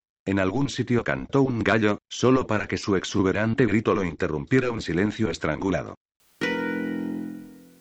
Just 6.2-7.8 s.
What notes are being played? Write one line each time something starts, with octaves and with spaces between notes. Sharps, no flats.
F1 A#4 B4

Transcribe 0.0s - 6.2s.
En algún sitio cantó un gallo, solo para que su exuberante grito lo interrumpiera un silencio estrangulado.